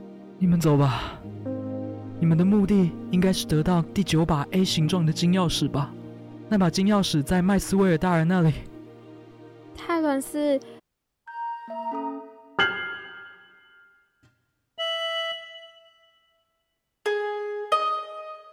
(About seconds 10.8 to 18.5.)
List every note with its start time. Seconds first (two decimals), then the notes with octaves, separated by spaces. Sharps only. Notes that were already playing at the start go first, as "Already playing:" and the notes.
11.28 A#5 G6
11.68 A#3 E5
11.92 C#4 A4 D#6
12.59 F6 G6 G#6 C7 F#7
14.79 E5 F#7
17.06 G#4
17.72 D#5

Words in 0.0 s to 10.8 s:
：“你们走吧，你们的目的应该是得到第九把 A 形状的金钥匙吧？” 那把金钥匙在麦斯威尔大人那里。泰伦斯，